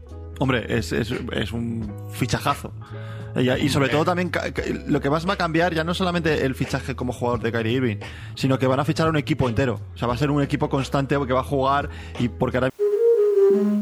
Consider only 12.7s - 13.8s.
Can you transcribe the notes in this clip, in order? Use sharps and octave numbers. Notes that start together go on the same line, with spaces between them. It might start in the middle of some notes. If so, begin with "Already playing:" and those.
G#4
G#4
A#4
G#4
G4
G#3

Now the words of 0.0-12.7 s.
Hombre, es, es, es un fichajazo. Y, sobre todo también lo que más va a cambiar ya no solamente el fichaje como jugador de Kyrie Irving, sino que van a fichar un equipo entero. O sea, va a ser un equipo constante que va a jugar y porque ahora